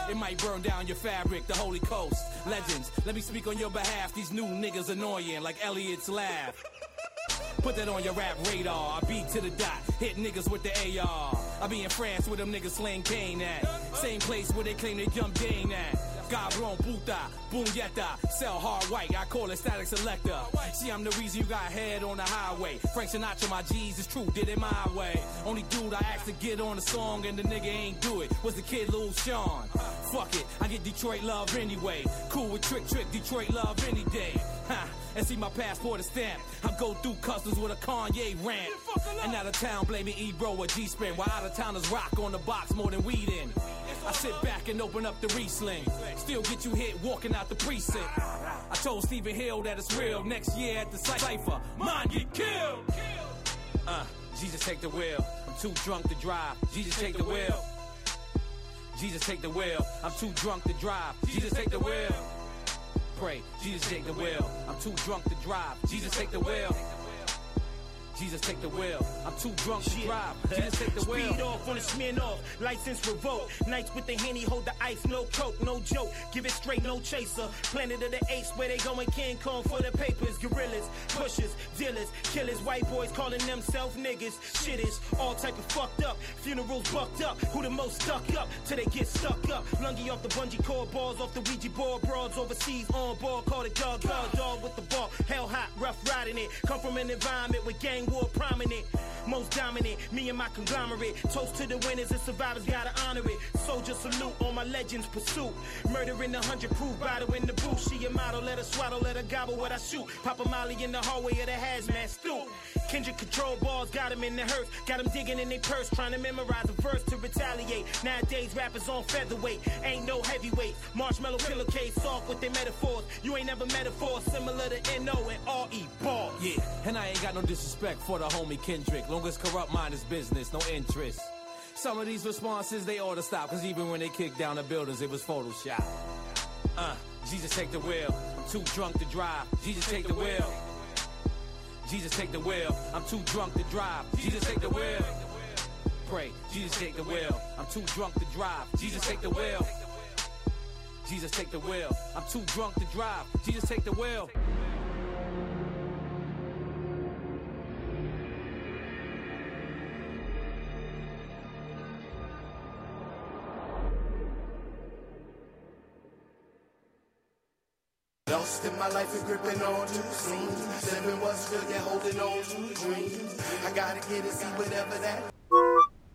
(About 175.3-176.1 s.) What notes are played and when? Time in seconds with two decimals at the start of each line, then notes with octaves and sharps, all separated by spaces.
175.51 F4 B4 C#6
175.76 D6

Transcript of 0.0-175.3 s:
It might burn down your fabric, the Holy Coast. Legends. Let me speak on your behalf. These new niggas annoying, like Elliot's laugh. Put that on your rap radar. I beat to the dot, hit niggas with the AR. I be in France where them niggas sling cane at. Same place where they claim they jump Dane at. Cabrón, puta, puñeta, sell hard white, I call it static selector. See, I'm the reason you got head on the highway. Frank Sinatra, my G's, is true, did it my way. Only dude I asked to get on the song and the nigga ain't do it was the kid Lil Sean. Fuck it, I get Detroit love anyway. Cool with Trick Trick, Detroit love any day. Ha, and see my passport is stamped. I go through customs with a Kanye rant. And out of town blaming Ebro or G-Spin. While out of towners rock on the box more than weed in. I sit back and open up the re-sling. Still get you hit walking out the precinct. I told Stephen Hill that it's real. Next year at the cipher, mine get killed. Uh, Jesus take the wheel. I'm too drunk to drive. Jesus take the wheel. Jesus take the wheel. I'm too drunk to drive. Jesus take the wheel. Pray. Jesus take the wheel. I'm too drunk to drive. Jesus take the wheel. Jesus take the wheel. I'm too drunk to drive. Jesus take the wheel. Speed off on the Smirnoff, license revoked. Nights with the henny, hold the ice, no coke, no joke. Give it straight, no chaser. Planet of the apes, where they going King Kong for the papers. Gorillas, pushers, dealers, killers, white boys calling themselves niggas. Shit is all type of fucked up. Funerals bucked up. Who the most stuck up till they get stuck up? Lungy off the bungee cord balls, off the Ouija board broads overseas on board. Call it dog, dog, dog with the ball. Hell hot, rough riding it. Come from an environment with gang war prominent. Most dominant, me and my conglomerate. Toast to the winners and survivors, gotta honor it. Soldier salute on my legends pursuit. Murder in the hundred proof battle in the booth. She a model, let her swaddle, let her gobble what I shoot. Pop a molly in the hallway of the hazmat stoop. Kendrick control balls, got him in the hearse. Got him digging in their purse, trying to memorize a verse to retaliate. Nowadays, rappers on featherweight, ain't no heavyweight. Marshmallow pillowcase, soft with their metaphors. You ain't never metaphor similar to N.O. and R.E. Ball. Yeah, and I ain't got no disrespect for the homie Kendrick. Long as corrupt mind is business, no interest. Some of these responses they ought to stop, cause even when they kicked down the buildings, it was Photoshop. Uh, Jesus take the wheel. Too drunk to drive. Jesus take the wheel. Jesus take the wheel. I'm too drunk to drive. Jesus take the wheel. Pray. Jesus take the wheel. I'm too drunk to drive. Jesus take the wheel. Jesus take the wheel. I'm too drunk to drive. Jesus take the wheel. Lost in my life and gripping on to scenes. Living what's real, yet holding on to dreams. I gotta get it, see whatever that